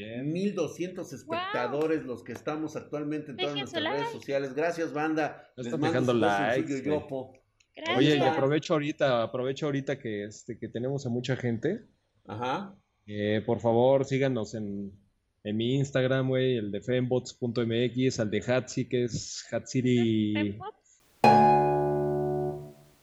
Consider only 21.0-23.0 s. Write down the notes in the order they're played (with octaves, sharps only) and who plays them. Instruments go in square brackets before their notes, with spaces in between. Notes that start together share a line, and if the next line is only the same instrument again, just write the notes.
[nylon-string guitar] D2 G#5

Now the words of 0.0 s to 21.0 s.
mil doscientos espectadores los que estamos actualmente en todas nuestras redes sociales. Gracias, banda. Les mando likes. Oye, y aprovecho ahorita, aprovecho ahorita que, este, que tenemos a mucha gente. Ajá. Eh, por favor, síganos en, en mi Instagram, güey, el de fembots.mx, al de Hatsi, que es Hatsiri.